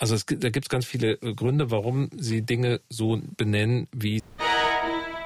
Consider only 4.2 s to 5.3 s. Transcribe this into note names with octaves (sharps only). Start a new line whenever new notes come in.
E4 A#4 D#5 F#5 G#5 A#5
E4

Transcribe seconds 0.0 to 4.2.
Also es, da gibt es ganz viele äh, Gründe, warum sie Dinge so benennen, wie